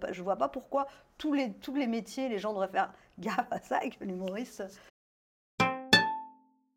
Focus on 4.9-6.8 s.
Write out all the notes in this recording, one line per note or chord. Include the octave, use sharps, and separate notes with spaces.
C4
A5